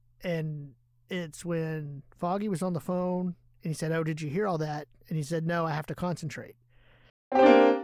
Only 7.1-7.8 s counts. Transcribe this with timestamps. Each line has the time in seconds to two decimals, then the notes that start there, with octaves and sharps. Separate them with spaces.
7.32 C4
7.35 G4
7.39 C5
7.42 D4
7.46 A#3